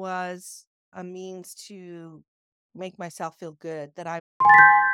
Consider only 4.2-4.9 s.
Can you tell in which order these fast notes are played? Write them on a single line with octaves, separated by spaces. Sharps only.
C6 G#5 A6 B6 G6